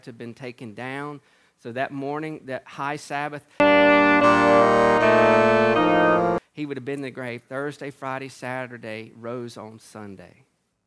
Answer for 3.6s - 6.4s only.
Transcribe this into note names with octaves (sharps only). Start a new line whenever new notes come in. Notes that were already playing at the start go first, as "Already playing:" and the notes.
Already playing: A#2 G3 A#3 D4
A#2 G3 A#3 D4
D#4
A#2 A3
A2 F3 A#3 D#4